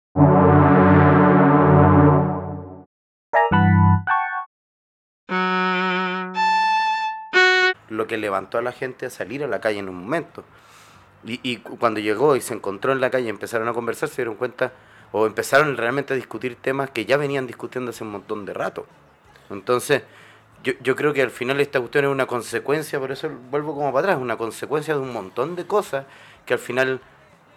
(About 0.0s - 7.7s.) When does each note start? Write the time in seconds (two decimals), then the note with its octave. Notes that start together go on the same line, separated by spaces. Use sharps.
0.15 F#2 D3
3.33 A#4 D5 E5 G#5 A#5
3.51 G2 E3 F#5 A5 B5
4.07 F#5 G5 A5 C#6
5.30 F#3
6.35 A5
7.33 F#4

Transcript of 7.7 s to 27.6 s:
lo que levantó a la gente a salir a la calle en un momento. Y, y cu- cuando llegó y se encontró en la calle y empezaron a conversar, se dieron cuenta, o empezaron realmente a discutir temas que ya venían discutiendo hace un montón de rato. Entonces, yo, yo creo que al final esta cuestión es una consecuencia, por eso vuelvo como para atrás, una consecuencia de un montón de cosas que al final